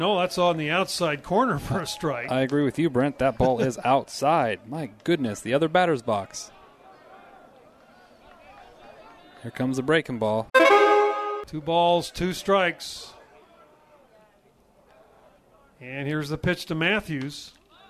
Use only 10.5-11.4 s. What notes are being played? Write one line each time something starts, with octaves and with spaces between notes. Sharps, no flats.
C5
E4
C#5
G#4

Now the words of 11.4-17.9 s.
Two balls, two strikes. And here's the pitch to Matthews.